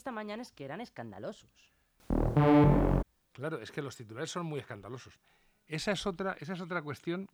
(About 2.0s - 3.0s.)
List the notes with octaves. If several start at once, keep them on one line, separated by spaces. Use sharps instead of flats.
D#1
D3
F#1